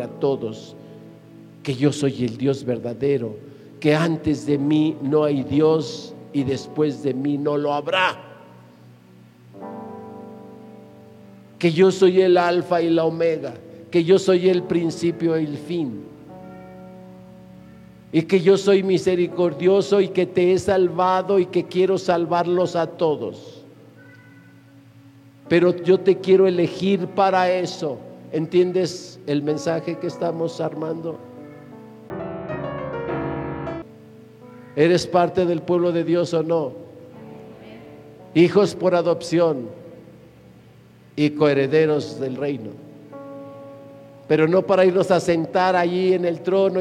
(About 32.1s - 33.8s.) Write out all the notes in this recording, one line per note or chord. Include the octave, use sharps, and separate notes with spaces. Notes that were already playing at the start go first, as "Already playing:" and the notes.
Already playing: F#1 E2 B2 G3 D5
E5
E1 D2 C#3 D#5
D5
C#5
C5
A#4
E1 D2 C#3 E3
E4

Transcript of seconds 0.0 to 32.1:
a todos que yo soy el Dios verdadero, que antes de mí no hay Dios y después de mí no lo habrá. Que yo soy el alfa y la omega, que yo soy el principio y el fin. Y que yo soy misericordioso y que te he salvado y que quiero salvarlos a todos. Pero yo te quiero elegir para eso. ¿Entiendes el mensaje que estamos armando?